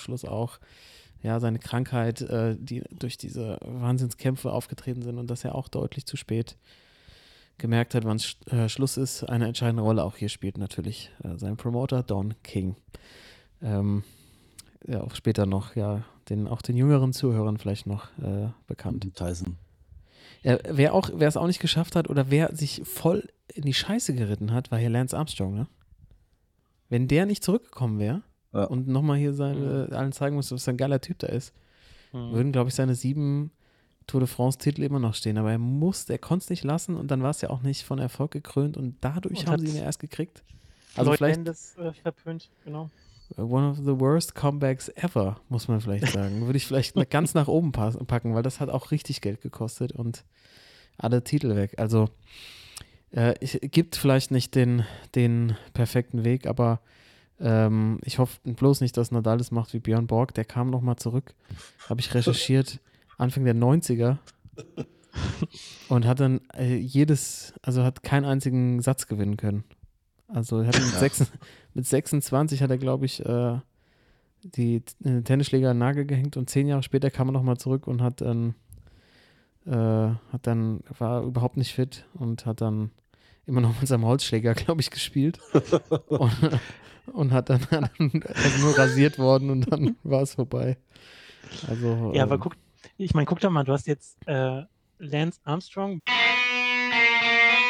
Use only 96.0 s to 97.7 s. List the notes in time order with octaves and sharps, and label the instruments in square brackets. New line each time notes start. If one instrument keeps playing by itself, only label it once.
[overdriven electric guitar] B3
A#3
B3
A#3
A#3
B3